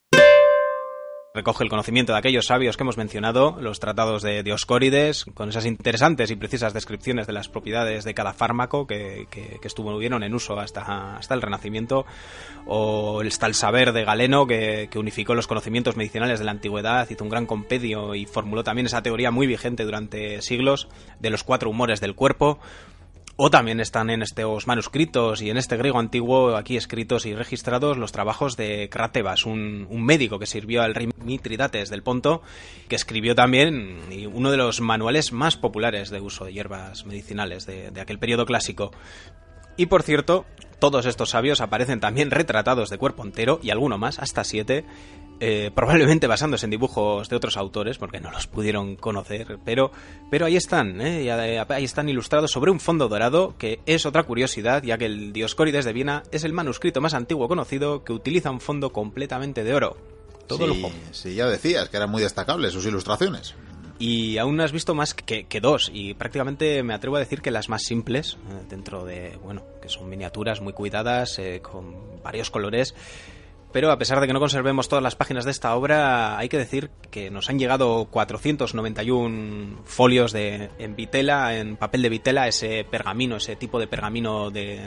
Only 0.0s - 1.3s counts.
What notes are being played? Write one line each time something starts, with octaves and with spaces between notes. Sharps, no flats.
C5 D5